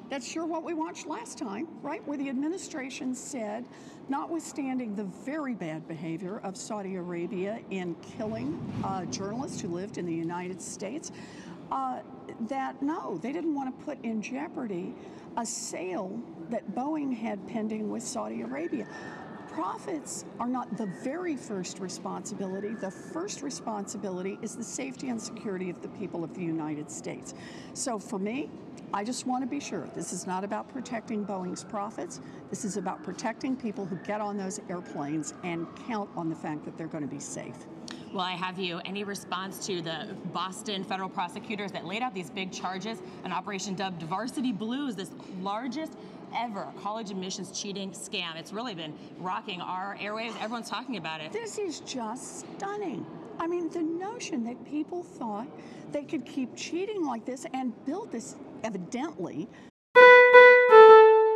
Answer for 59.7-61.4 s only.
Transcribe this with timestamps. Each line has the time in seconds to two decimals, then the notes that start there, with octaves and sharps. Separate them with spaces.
59.96 B4
60.34 B4
60.71 A4